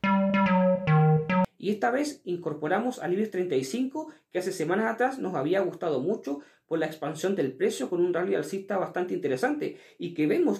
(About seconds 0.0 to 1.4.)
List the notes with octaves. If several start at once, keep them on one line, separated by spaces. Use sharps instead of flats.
G3
G3
F#3
D#3
F#3